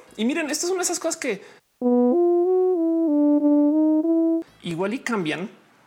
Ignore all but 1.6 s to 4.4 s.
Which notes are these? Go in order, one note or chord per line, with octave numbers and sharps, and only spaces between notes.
B3
F4
F#4
E4
D4
D4
D#4
E4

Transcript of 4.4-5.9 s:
igual y cambian